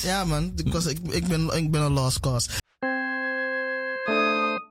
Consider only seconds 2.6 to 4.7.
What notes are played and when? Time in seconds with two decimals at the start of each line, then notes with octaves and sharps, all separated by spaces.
2.83 C4 C5 G#6
4.08 A3 D4 A4 D#6